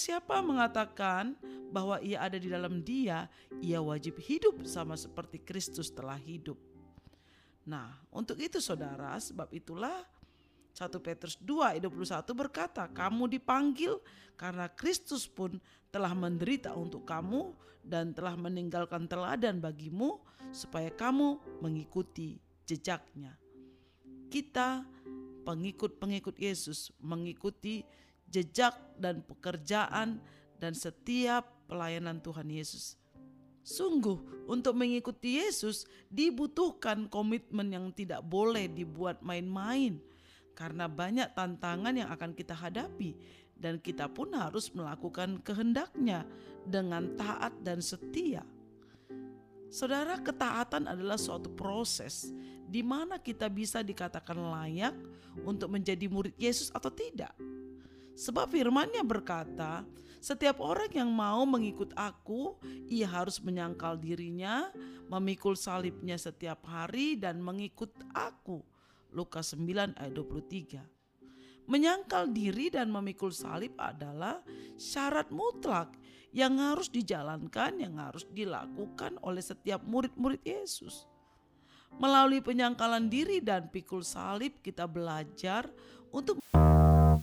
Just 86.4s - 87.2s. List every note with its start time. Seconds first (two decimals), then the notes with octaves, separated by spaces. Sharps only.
86.54 D#2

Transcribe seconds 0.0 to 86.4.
siapa mengatakan bahwa ia ada di dalam dia, ia wajib hidup sama seperti Kristus telah hidup. Nah, untuk itu saudara, sebab itulah 1 Petrus 2 ayat 21 berkata, kamu dipanggil karena Kristus pun telah menderita untuk kamu dan telah meninggalkan teladan bagimu supaya kamu mengikuti jejaknya. Kita pengikut-pengikut Yesus mengikuti jejak dan pekerjaan dan setiap pelayanan Tuhan Yesus. Sungguh, untuk mengikuti Yesus dibutuhkan komitmen yang tidak boleh dibuat main-main karena banyak tantangan yang akan kita hadapi dan kita pun harus melakukan kehendaknya dengan taat dan setia. Saudara, ketaatan adalah suatu proses di mana kita bisa dikatakan layak untuk menjadi murid Yesus atau tidak. Sebab firmannya berkata, setiap orang yang mau mengikut aku, ia harus menyangkal dirinya, memikul salibnya setiap hari dan mengikut aku Lukas 9 ayat 23. Menyangkal diri dan memikul salib adalah syarat mutlak yang harus dijalankan, yang harus dilakukan oleh setiap murid-murid Yesus. Melalui penyangkalan diri dan pikul salib kita belajar untuk